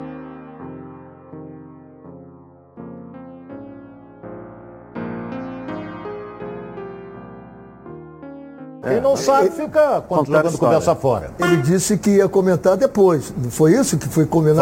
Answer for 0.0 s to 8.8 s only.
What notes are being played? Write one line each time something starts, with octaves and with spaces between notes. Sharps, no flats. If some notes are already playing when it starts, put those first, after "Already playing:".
Already playing: D#2 D#3 C4
F2 C3 D#3
F2 C3 D#3
F2 C#3 F3
F2 C#3 F3 A#3
C4
A#1 G#2 F3 C#4
A#1 G#2 F3
A#1 G#2 F3 A#3
C4
A#1 G#2 F3 D#4
G#4
C2 A#2 F3 G#4
G4
C2 A#2 F3
D#2 D#3 F4
C#4
D#3 C4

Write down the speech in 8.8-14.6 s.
Quem não sabe fica Contar jogando conversa fora. Ele disse que ia comentar depois. Não foi isso que foi combinado?